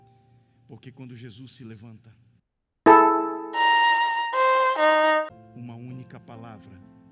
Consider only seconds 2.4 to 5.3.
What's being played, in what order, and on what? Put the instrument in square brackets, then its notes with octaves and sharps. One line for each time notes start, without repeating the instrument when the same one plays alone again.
[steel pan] E4 G#4 A4
[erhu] A#5
C5
D#4